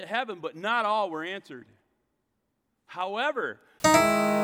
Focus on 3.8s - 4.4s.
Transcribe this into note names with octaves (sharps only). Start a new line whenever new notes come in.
D#4
D#3 G#3 E4